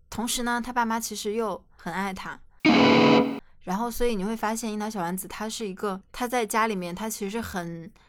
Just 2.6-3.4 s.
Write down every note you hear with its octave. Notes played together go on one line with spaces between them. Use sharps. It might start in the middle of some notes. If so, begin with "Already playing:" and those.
A#3 C#4 D#4 G#4 B4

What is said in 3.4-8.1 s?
然后所以你会发现，樱桃小丸子他是一个他在家里面，他其实是很